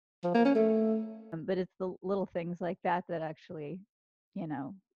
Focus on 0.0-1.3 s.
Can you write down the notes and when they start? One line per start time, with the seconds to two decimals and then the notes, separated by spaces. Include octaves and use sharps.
0.24 F3
0.34 A#3
0.45 C#4
0.55 A3